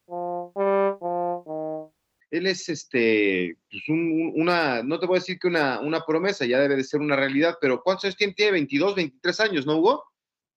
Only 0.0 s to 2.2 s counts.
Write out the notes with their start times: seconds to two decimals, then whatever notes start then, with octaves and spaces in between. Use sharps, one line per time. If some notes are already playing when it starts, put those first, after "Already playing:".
0.10 F3
0.56 G3
1.02 F3
1.48 D#3